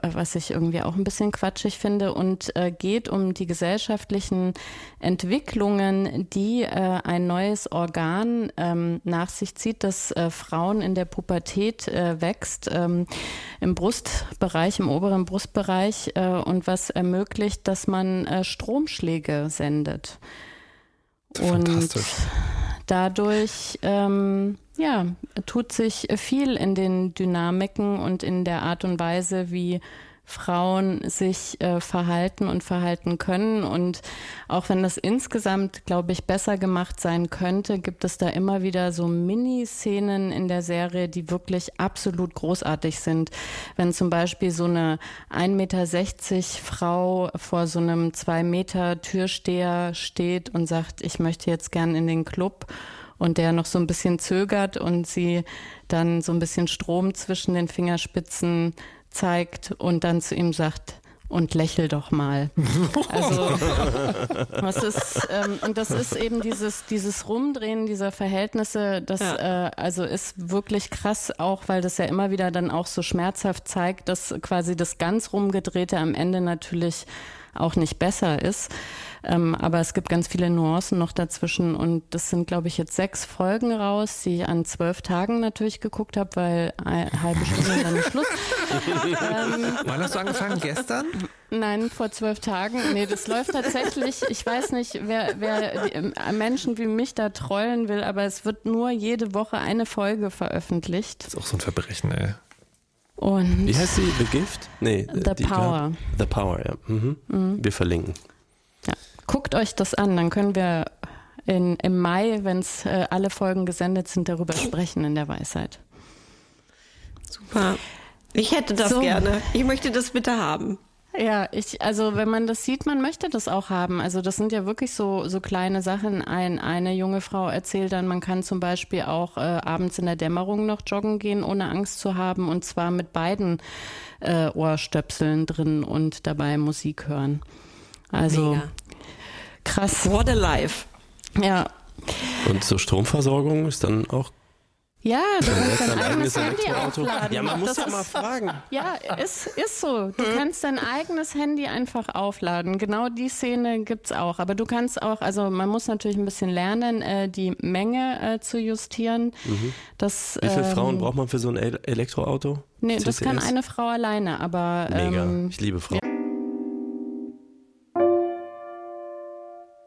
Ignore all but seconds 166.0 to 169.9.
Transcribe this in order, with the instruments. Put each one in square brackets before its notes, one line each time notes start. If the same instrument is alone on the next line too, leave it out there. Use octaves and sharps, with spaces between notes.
[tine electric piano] B3 C4 D4 D#4 G4
[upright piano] F4 D5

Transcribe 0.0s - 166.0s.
äh, was ich irgendwie auch ein bisschen quatschig finde und äh, geht um die gesellschaftlichen Entwicklungen, die äh, ein neues Organ ähm, nach sich zieht, das äh, Frauen in der Pubertät wächst, ähm, im Brustbereich, im oberen Brustbereich und was ermöglicht, dass man Stromschläge sendet. Und dadurch ähm, ja, tut sich viel in den Dynamiken und in der Art und Weise, wie Frauen sich äh, verhalten und verhalten können. Und auch wenn das insgesamt, glaube ich, besser gemacht sein könnte, gibt es da immer wieder so Miniszenen in der Serie, die wirklich absolut großartig sind. Wenn zum Beispiel so eine 1,60 Meter Frau vor so einem 2 Meter Türsteher steht und sagt, ich möchte jetzt gern in den Club und der noch so ein bisschen zögert und sie dann so ein bisschen Strom zwischen den Fingerspitzen zeigt und dann zu ihm sagt, und lächel doch mal. Also was ist ähm, und das ist eben dieses dieses Rumdrehen dieser Verhältnisse, das ja. äh, also ist wirklich krass, auch weil das ja immer wieder dann auch so schmerzhaft zeigt, dass quasi das ganz rumgedrehte am Ende natürlich auch nicht besser ist. Ähm, aber es gibt ganz viele Nuancen noch dazwischen und das sind, glaube ich, jetzt sechs Folgen raus, die ich an zwölf Tagen natürlich geguckt habe, weil eine halbe Stunde dann Schluss. ähm, Wann hast du angefangen? Gestern? Nein, vor zwölf Tagen. Nee, das läuft tatsächlich. Ich weiß nicht, wer, wer die, äh, Menschen wie mich da trollen will, aber es wird nur jede Woche eine Folge veröffentlicht. Das ist auch so ein Verbrechen, ey. Und Wie heißt sie? The Gift? Nee, The Power. The Power, ja. Mhm. Mhm. Wir verlinken. Ja. Guckt euch das an, dann können wir in, im Mai, wenn es äh, alle Folgen gesendet sind, darüber sprechen in der Weisheit. Super. Ich hätte das so. gerne. Ich möchte das bitte haben. Ja, ich, also wenn man das sieht, man möchte das auch haben. Also das sind ja wirklich so, so kleine Sachen. Ein, eine junge Frau erzählt dann, man kann zum Beispiel auch äh, abends in der Dämmerung noch joggen gehen, ohne Angst zu haben und zwar mit beiden äh, Ohrstöpseln drin und dabei Musik hören. Also Mega. krass. What a life. Ja. Und zur Stromversorgung ist dann auch ja, du kannst dein eigenes Handy aufladen. Ja, man muss das ja mal fragen. Ja, ist, ist so. Du kannst dein eigenes Handy einfach aufladen. Genau die Szene gibt's auch. Aber du kannst auch, also man muss natürlich ein bisschen lernen, äh, die Menge äh, zu justieren. Mhm. Das, Wie viele ähm, Frauen braucht man für so ein Elektroauto? Nee, CCS? das kann eine Frau alleine, aber. Mega. Ähm, ich liebe Frauen.